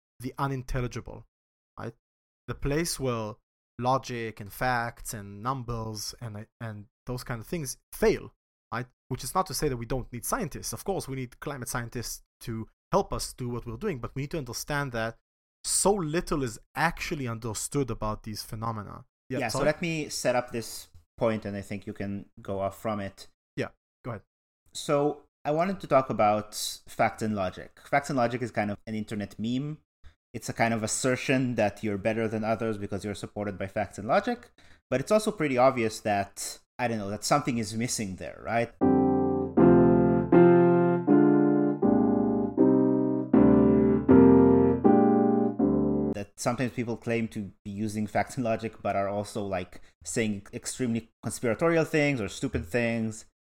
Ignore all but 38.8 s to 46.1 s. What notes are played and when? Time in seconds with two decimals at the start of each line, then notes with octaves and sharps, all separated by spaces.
38.81 F2 D3 G3 C4 G4
39.57 D2 C3 F3 C4 F4
40.32 C3 F3 C4 F4
41.07 D3 G#3 D4 F4
41.82 C2 A#2 G#3 D4 G4
42.57 C3 G3 C4 D#4
43.33 D2 C3 G3 D4
44.09 F2 C3 G3 A#3
44.84 A#2 G#3 D4 G4
45.59 D2 D3 G3 C4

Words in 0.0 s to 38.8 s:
the unintelligible, right? The place where logic and facts and numbers and uh, and those kind of things fail, right? Which is not to say that we don't need scientists. Of course, we need climate scientists to help us do what we're doing, but we need to understand that so little is actually understood about these phenomena. Yeah, so let me set up this point and I think you can go off from it. yeah, go ahead. So I wanted to talk about fact and logic. facts and logic is kind of an internet meme. It's a kind of assertion that you're better than others because you're supported by facts and logic. But it's also pretty obvious that, I don't know, that something is missing there, right?